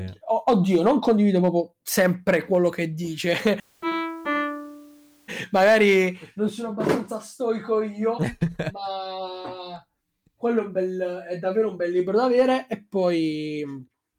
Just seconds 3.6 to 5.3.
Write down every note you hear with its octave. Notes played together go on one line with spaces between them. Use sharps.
E4
D4